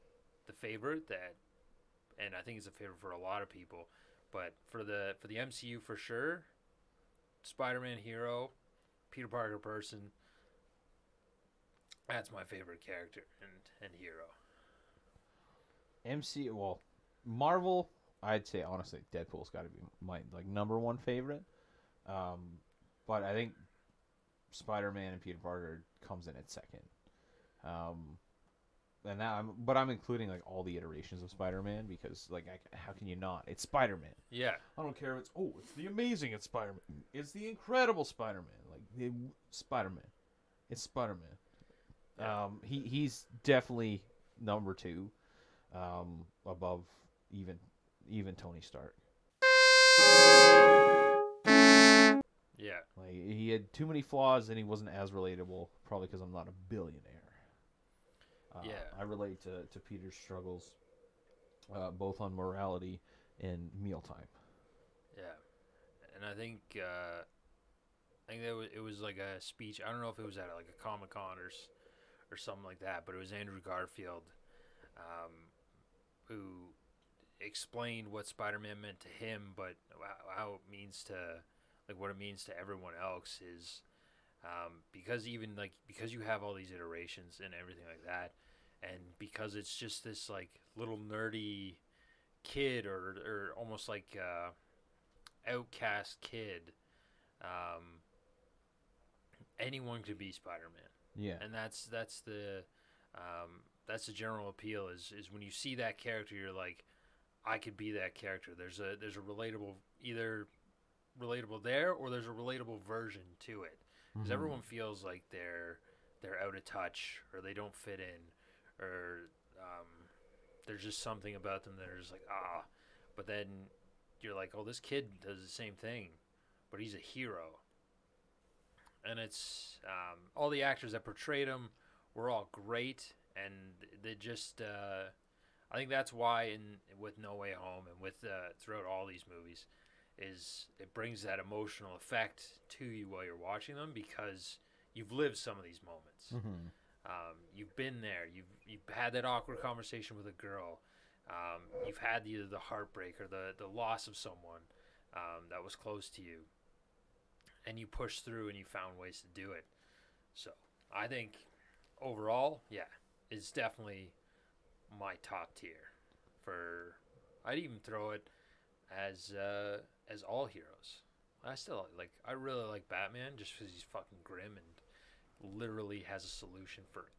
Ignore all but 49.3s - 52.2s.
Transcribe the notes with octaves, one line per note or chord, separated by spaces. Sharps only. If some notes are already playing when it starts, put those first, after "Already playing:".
C5
G#4 C#5
A3 C#4